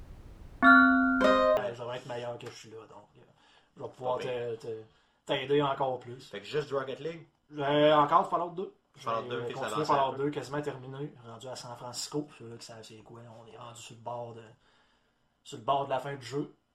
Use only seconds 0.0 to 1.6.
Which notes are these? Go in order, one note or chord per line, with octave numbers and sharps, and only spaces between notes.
C4 F6 F#6
C5 D#5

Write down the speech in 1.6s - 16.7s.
je devrais être meilleur que je suis là, donc euh, je vais pouvoir t'aider encore plus. Fait que juste Rocket League? Encore Fallout 2. Fallout 2, J'ai ok, ça continué Fallout peu. 2, quasiment terminé. Rendu à San Francisco. Ceux là qui savent c'est quoi, on est rendu sur le bord de, sur le bord de la fin du jeu.